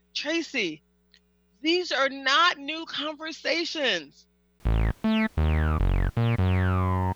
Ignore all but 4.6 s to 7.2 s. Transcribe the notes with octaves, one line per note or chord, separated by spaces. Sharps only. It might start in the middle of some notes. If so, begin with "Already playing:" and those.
A1
A3
D#2
F#1
A#2
F#2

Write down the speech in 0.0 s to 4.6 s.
Traci, these are not new conversations.